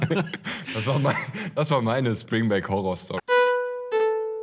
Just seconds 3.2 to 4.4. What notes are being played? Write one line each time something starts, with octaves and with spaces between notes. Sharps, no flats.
B4
A4